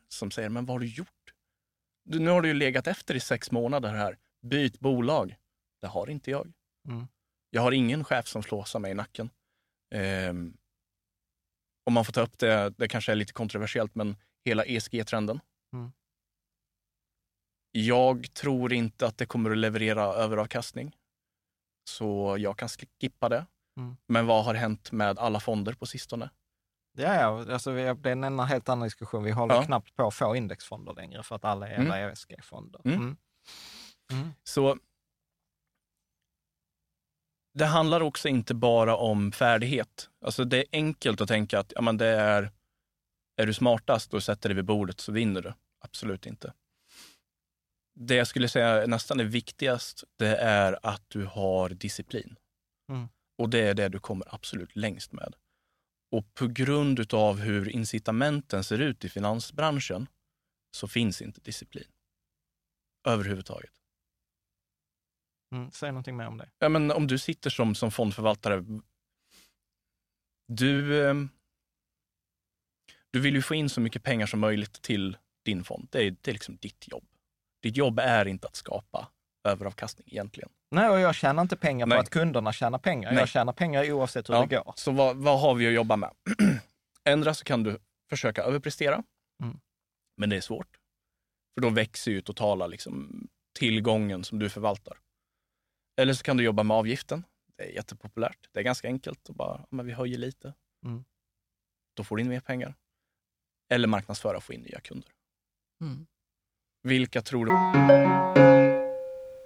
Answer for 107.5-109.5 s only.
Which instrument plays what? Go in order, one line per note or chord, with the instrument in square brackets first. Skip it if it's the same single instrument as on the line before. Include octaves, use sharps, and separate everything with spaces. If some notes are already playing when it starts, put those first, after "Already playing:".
Already playing: [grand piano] F#3 [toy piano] F5
[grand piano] C#3
[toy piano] C#5
[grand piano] F#3
[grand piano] C#3 [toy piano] C5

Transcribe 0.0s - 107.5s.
som säger, men vad har du gjort? Du, nu har du ju legat efter i sex månader här. Byt bolag. Det har inte jag. Mm. Jag har ingen chef som flåsar mig i nacken. Om man får ta upp det, det kanske är lite kontroversiellt, men hela ESG-trenden. Mm. Jag tror inte att det kommer att leverera överavkastning. Så jag kan skippa det. Mm. Men vad har hänt med alla fonder på sistone? Ja, ja alltså, det är en helt annan diskussion. Vi håller Ja. knappt på att få indexfonder längre för att alla är Mm. ESG-fonder. Mm. Mm. Mm. Så det handlar också inte bara om färdighet. Alltså det är enkelt att tänka att ja, men det är, är du smartast och sätter dig vid bordet så vinner du. Absolut inte. Det jag skulle säga nästan är viktigast, det är att du har disciplin. Mm. Och det är det du kommer absolut längst med. Och på grund utav hur incitamenten ser ut i finansbranschen så finns inte disciplin. Överhuvudtaget. Mm. Säg någonting mer om det. Ja, men om du sitter som, som fondförvaltare, du, eh, du vill ju få in så mycket pengar som möjligt till din fond. Det är, det är liksom ditt jobb. Ditt jobb är inte att skapa överavkastning egentligen. Nej, och jag tjänar inte pengar Nej. på att kunderna tjänar pengar. Nej. Jag tjänar pengar oavsett hur Ja, det går. Så vad, vad har vi att jobba med? Ändra så kan du försöka överprestera, Mm. men det är svårt. För då växer ju totala liksom, tillgången som du förvaltar. Eller så kan du jobba med avgiften. Det är jättepopulärt. Det är ganska enkelt. Och bara, men vi höjer lite. Mm. Då får du in mer pengar. Eller marknadsföra och få in nya kunder. Mm. Vilka tror du